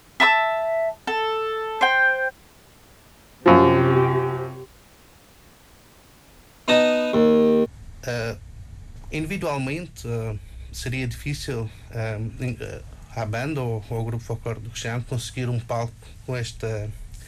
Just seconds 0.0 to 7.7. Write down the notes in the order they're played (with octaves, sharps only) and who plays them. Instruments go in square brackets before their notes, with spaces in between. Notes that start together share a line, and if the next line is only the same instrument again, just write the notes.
[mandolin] E5 A5 B5 E6
A4
C5 G5
[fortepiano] F#2 F3 [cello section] C3 G4
[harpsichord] B3 D#4 D#5 A5 D#6
D#2